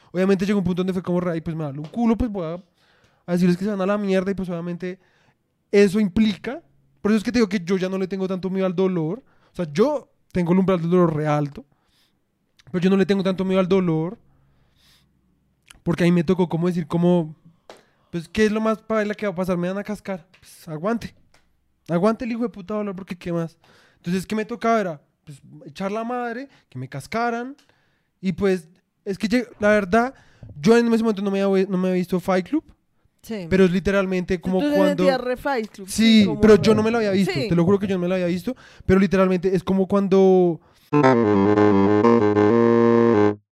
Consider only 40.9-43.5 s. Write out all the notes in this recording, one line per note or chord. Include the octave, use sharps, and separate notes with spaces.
D3
C3
A#2
G#2
G2
G#2
G#2
G2
G#2
A#2
G#2
G#2
A#2
G#2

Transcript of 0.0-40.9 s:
Obviamente llegó un punto donde fue como, "Ay, pues me da un culo, pues voy a, a decirles que se van a la mierda y pues obviamente eso implica, por eso es que te digo que yo ya no le tengo tanto miedo al dolor. O sea, yo tengo el umbral del dolor re alto, pero yo no le tengo tanto miedo al dolor, porque ahí me tocó como decir, como, pues, ¿qué es lo más para la que va a pasar? Me van a cascar. Pues, aguante. Aguante el hijo de puta dolor, porque ¿qué más? Entonces, ¿qué me tocaba? Era, pues, echar la madre, que me cascaran, y pues, es que la verdad, yo en ese momento no me había, no me había visto Fight Club, sí. pero es literalmente como Tú cuando... re Fight Club, Sí, pero yo no me lo había visto. Sí. Te lo juro que yo no me lo había visto. Pero literalmente es como cuando